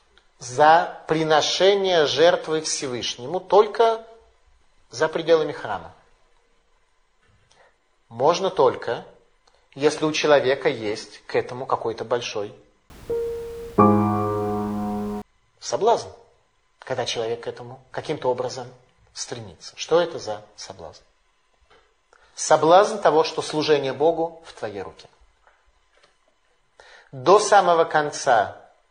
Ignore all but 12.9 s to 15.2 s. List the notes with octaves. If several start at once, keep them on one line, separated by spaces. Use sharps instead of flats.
A#4
G#2 E4 G#5 C#6 D6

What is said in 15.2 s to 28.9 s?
соблазн. Когда человек к этому каким-то образом стремится. Что это за соблазн? Соблазн того, что служение Богу в твоей руке. До самого конца